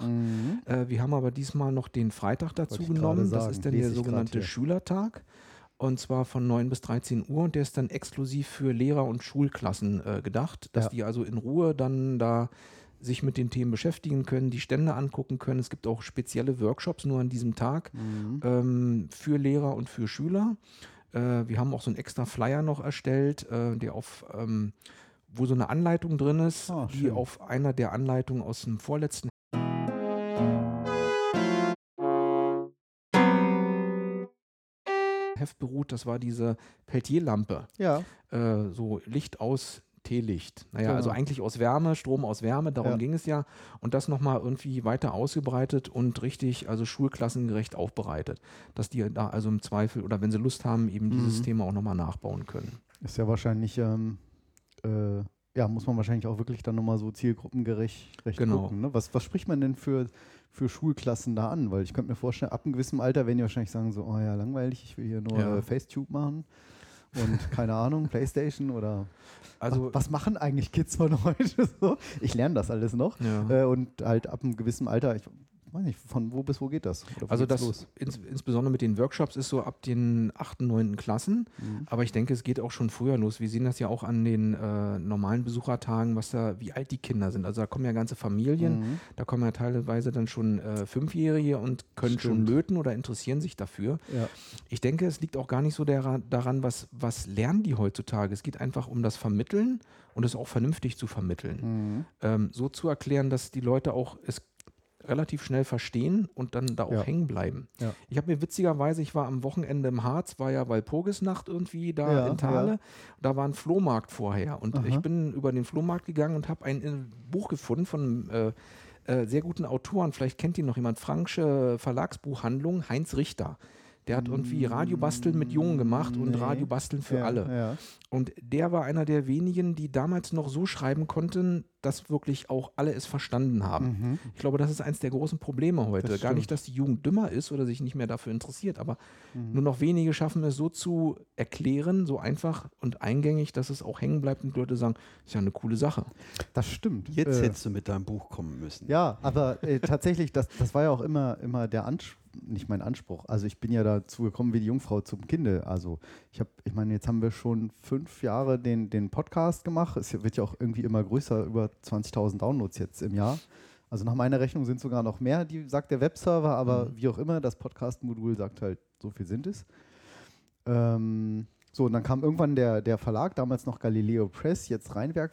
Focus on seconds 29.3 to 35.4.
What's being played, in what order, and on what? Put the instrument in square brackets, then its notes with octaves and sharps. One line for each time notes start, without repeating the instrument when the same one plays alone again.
[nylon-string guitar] B2 E3 G#3
[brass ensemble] G#3 [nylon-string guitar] C4
[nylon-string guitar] E2 A#2
[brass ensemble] G#4 B4
[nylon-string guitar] F3 A3 E4 [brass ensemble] F#3 F4
[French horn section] C#3 F4
[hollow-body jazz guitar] F#3 G3 B3 C4
[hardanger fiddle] G4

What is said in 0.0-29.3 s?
Mhm. Äh, wir haben aber diesmal noch den Freitag dazu genommen. Das ist dann Lese der sogenannte hier. Und zwar von 9 bis 13 Uhr. Und der ist dann exklusiv für Lehrer und Schulklassen äh, gedacht, dass Ja. die also in Ruhe dann da sich mit den Themen beschäftigen können, die Stände angucken können. Es gibt auch spezielle Workshops nur an diesem Tag Mhm. ähm, für Lehrer und für Schüler. Äh, wir haben auch so einen extra Flyer noch erstellt, äh, der auf ähm, wo so eine Anleitung drin ist, Ah, die auf einer der Anleitungen aus dem vorletzten